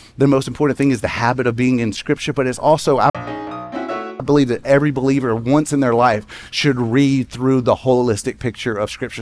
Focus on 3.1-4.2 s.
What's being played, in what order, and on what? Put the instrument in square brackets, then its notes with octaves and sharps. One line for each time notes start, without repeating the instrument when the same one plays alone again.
[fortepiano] A#1
C#4 D#4 G#4
B1 D#6
C4 C#4 E4 F#4
A3 E4 F#4 C#5 E5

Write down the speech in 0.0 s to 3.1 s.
the most important thing is the habit of being in Scripture, but it's also, I